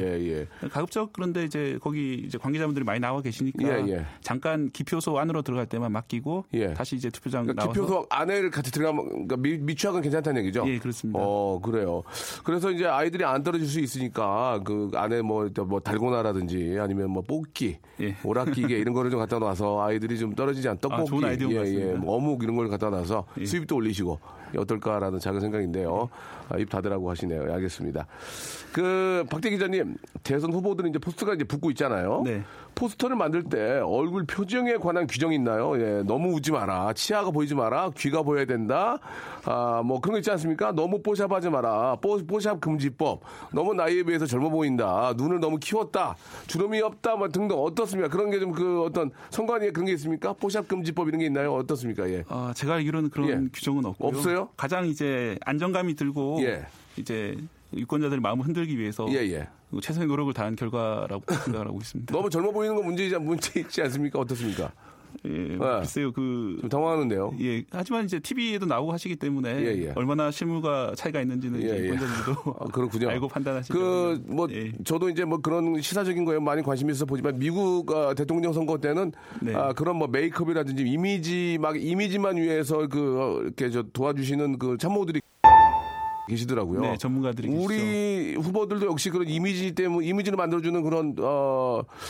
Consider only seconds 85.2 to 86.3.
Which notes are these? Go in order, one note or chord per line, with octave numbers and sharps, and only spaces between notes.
A5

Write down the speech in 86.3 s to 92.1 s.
계시더라고요. 네, 전문가들이 우리 후보들도 역시 그런 이미지 때문에 이미지를 만들어주는 그런 어